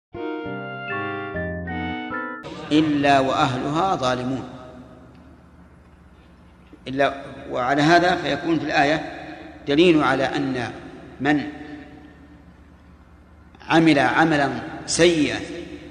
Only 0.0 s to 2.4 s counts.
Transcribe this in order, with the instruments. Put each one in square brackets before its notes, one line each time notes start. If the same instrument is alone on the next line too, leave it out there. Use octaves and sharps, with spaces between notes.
[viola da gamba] D#4 F#4 A#4 [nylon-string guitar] F4 [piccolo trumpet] F5
[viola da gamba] C3 G3 [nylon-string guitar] D4
[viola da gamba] G#2 G4 [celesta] C#6 A6 E7
[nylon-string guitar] F2 [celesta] D#5 A6
[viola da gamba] B3 D#4 A4 [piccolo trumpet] F#5 [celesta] A#6
[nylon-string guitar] C4 [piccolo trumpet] B4 [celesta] E6 F6 A6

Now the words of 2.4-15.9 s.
إلا وأهلها ظالمون. إلا وعلى هذا فيكون في الآية دليل على أن من عمل عملا سيئا